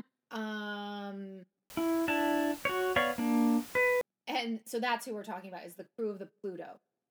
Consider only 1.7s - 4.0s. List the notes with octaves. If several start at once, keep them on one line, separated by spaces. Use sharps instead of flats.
E4
D4 E4 A5
F#4 C#5
B3 C#5 D5 F5 C#6
A#3 D4
B4